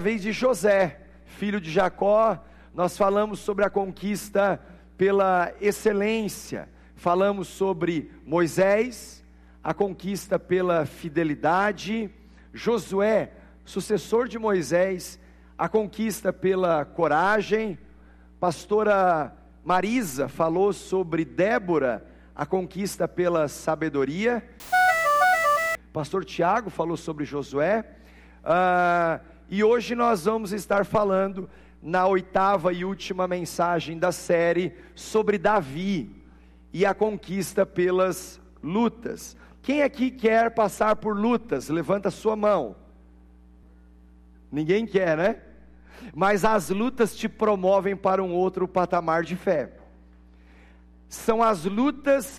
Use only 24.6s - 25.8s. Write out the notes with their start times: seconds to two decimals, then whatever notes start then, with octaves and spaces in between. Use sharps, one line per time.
24.73 F#5
24.88 E5
25.05 D5
25.21 F#5
25.33 E5
25.44 D5
25.57 E5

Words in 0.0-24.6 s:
vez de José, filho de Jacó. Nós falamos sobre a conquista pela excelência, falamos sobre Moisés, a conquista pela fidelidade, Josué, sucessor de Moisés, a conquista pela coragem, pastora Marisa falou sobre Débora, a conquista pela sabedoria,